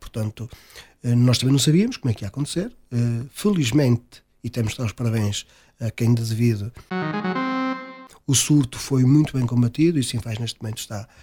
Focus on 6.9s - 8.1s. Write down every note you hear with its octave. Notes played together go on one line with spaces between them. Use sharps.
F#3
D#3
G#3
F#3
C4